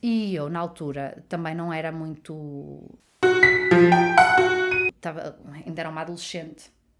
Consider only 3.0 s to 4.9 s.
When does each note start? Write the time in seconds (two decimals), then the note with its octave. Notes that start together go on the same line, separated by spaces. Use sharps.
3.23 F#4
3.43 B6
3.71 F3
3.92 G5
4.18 F#5
4.38 F#4
4.71 D#7